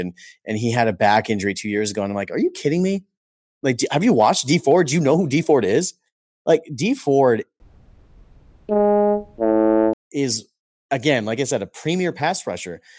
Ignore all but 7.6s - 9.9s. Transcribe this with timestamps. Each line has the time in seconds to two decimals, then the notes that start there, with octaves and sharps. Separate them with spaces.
8.70 G#3
9.40 A2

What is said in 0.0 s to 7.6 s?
And and he had a back injury two years ago. And I'm like, are you kidding me? Like, have you watched Dee Ford? Do you know who Dee Ford is? Like, Dee Ford